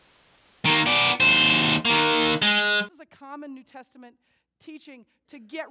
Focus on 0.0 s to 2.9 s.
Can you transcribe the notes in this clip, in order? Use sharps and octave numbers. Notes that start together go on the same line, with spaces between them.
D#3 A#3
B3 D5
D#2 C5
D#3 A#3
G#3